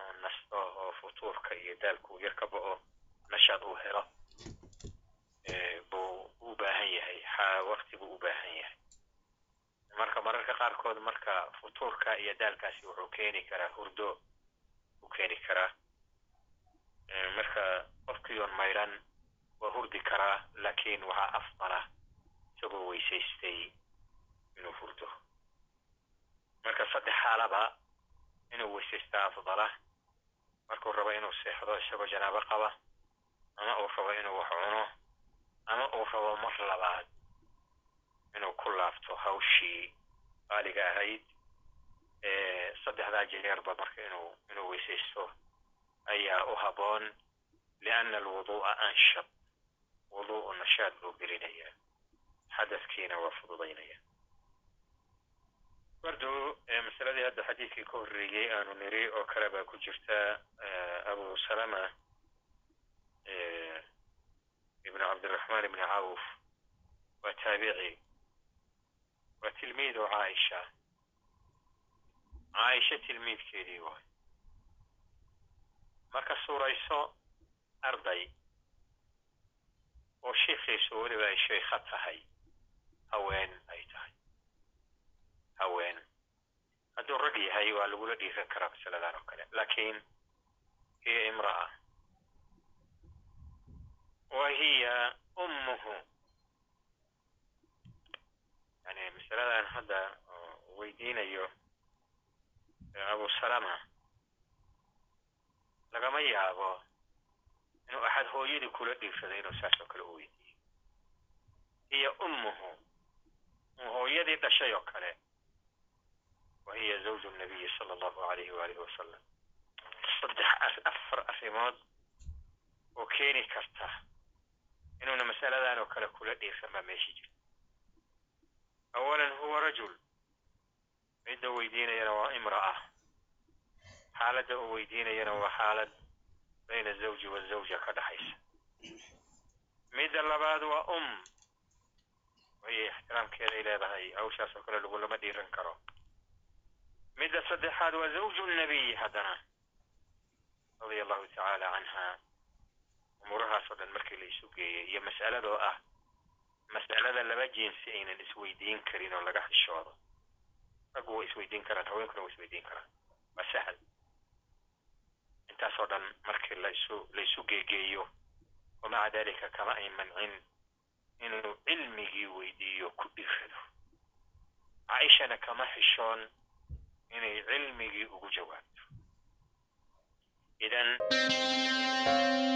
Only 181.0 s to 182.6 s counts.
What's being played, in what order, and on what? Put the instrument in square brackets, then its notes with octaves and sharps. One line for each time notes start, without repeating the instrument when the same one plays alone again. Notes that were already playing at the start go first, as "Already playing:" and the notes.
Already playing: [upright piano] C5 C#5 D#5
[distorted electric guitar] C4
C4
[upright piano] C#5 F5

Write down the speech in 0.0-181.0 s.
nasto oo futuurka iyo daalku yar ka bo'o nashaad uu helo buu u baahan yahay wakti buu u baahan yahay marka mararka qaarkood marka futuurka iyo daalkaasi wuxuu keeni karaa hurdo u keeni karaa marka qofkii oon maydhan waa hurdi karaa laakiin waxaa afdala isagoo weysaystay inuu hurdo marka saddex xaalaba inuu weysaysta afdala markuu rabo inuu seexdo isagoo janaabo qaba ama uu rabo inuu wax cuno ama uu rabo mar labaad inuu ku laabto hawshii qaaliga ahayd saddexdaa jeerba marka inuu inuu weysaysto ayaa u habboon lianna alwuduu'a anshab. Wuduu'u nashaad buu gelinaya. Xadadkiina waa fududaynaya bardu masaladii hadda xadiidkii ka horreeyey aanu niri oo kale baa ku jirta abu salama ibn cabdiraxmaan ibni cawf. Waa taabici. Waa tilmiid oo caaisha. Caaisha tilmiidkeedii waay. Marka suurayso arday oo sheikhiisu weliba ay sheykha tahay haween ay tahay haween hadduu rag yahay waa lagula dhiiran karaa masaladan oo kale laakiin hiya imra'a wa hiya ummuhu. Yani masaladan hadda weydiinayo abu salama. Lagama yaabo inuu axad hooyadii kula dhiirsaday inuu saas oo kale u weydiiyo hiya ummuhu. Hooyadii dhashay oo kale wa hiya zawju nabiyi sala allahu alayhi waalihi wasalam saddex afar arrimood oo keeni karta inuuna masaladan oo kale kula dhiirsan baa meeshii jirta awalan huwa rajul midda weydiinayana waa imra'a xaaladda uu weydiinayana waa xaalad bayna azawji wazawja ka dhaxaysa midda labaad waa um wayay ixtiraamkeeday leedahay hawshaas oo kale lagulama dhiiran karo midda saddexaad waa zawju nabiyi haddana radia allahu tacaala canha umuurahaas oo dhan markii la isu geeyey iyo mas'aladoo ah mas'alada laba jinsi aynan isweydiin karin oo laga xishoodo raggu way isweydiin karaan haweenkuna way isweydiin karaan waa sahal intaasoo dhan markii laisu laisu geegeeyo wamaca dalika kama ay mancin inuu cilmigii weydiiyo ku dhiirado caaishana kama xishoon inay cilmigii ugu jawaabto idan